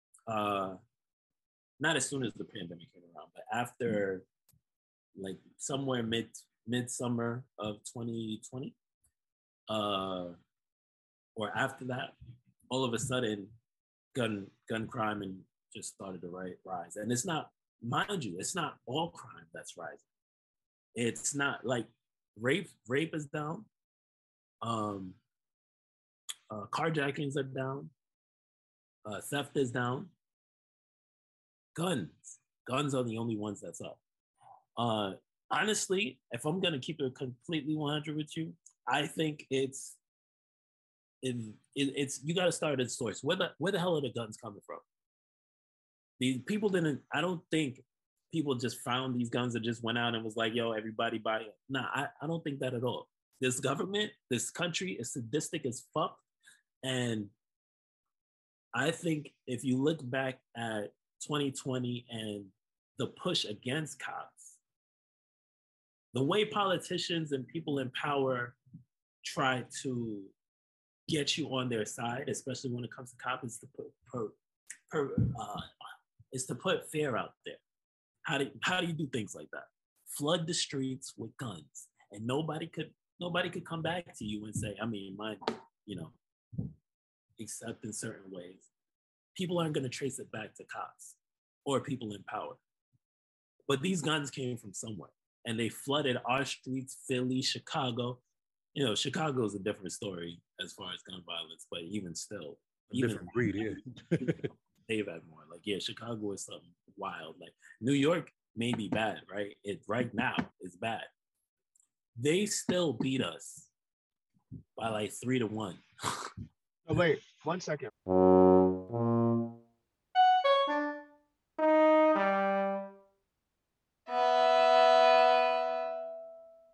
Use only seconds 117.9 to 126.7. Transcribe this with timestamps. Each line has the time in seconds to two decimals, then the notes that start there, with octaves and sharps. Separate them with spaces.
118.07 F#2
118.91 A#2
120.15 F#5
120.44 C#5
120.68 D4
121.59 D#4
122.15 G3
124.10 B3 E5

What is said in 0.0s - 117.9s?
uh, not as soon as the pandemic came around, but after mm-hmm. like somewhere mid midsummer of 2020, uh, or after that, all of a sudden, gun gun crime and just started to rise. And it's not, mind you, it's not all crime that's rising. It's not like rape. Rape is down. Um, uh, carjackings are down. Uh, theft is down. Guns. Guns are the only ones that's up. Uh, honestly, if I'm gonna keep it completely 100 with you, I think it's it, it, it's you got to start at source. Where the where the hell are the guns coming from? These people didn't. I don't think people just found these guns and just went out and was like, "Yo, everybody buy it." Nah, I, I don't think that at all. this government, this country is sadistic as fuck. And I think if you look back at 2020 and the push against cops, the way politicians and people in power try to get you on their side, especially when it comes to cops, is to put per, per, uh, is to put fear out there. How do how do you do things like that? Flood the streets with guns, and nobody could nobody could come back to you and say, I mean, my, you know, except in certain ways, people aren't going to trace it back to cops or people in power. But these guns came from somewhere, and they flooded our streets, Philly, Chicago. You know, Chicago is a different story as far as gun violence, but even still, a even different breed, yeah. they've had more. Like, yeah, Chicago is something wild. Like New York may be bad, right? It right now is bad. They still beat us by like three to one. wait, one second,